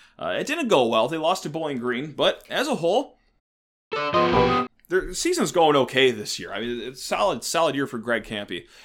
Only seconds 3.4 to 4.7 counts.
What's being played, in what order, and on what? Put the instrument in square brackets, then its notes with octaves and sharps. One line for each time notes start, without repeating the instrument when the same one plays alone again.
[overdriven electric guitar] A4 D5
[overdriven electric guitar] F3 B3 [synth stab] D#5 [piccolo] C6
[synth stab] A#1 B2 [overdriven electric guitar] B3 G4 [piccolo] B5
[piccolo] D#6